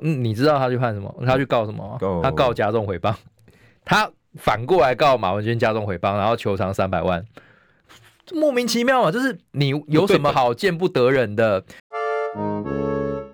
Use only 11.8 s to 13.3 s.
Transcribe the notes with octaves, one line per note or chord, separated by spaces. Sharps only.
A4 D5 F5
G#2 D#3 D#4
C#2 A4 C#5